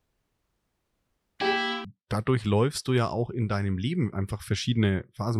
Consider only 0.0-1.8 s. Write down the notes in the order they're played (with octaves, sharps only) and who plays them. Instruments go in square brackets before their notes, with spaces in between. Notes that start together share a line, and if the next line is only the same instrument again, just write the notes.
[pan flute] A#3 [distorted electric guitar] E4 [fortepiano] G4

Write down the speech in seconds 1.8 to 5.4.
dadurch läufst du ja auch in deinem Leben einfach verschiedene Phasen.